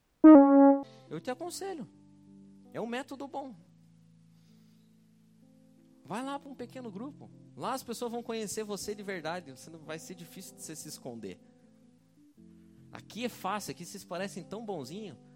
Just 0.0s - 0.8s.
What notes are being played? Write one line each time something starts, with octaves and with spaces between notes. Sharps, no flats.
D#4
C#4